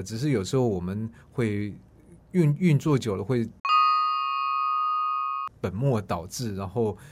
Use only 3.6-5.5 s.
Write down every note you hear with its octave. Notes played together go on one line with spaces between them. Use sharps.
C#6 D#6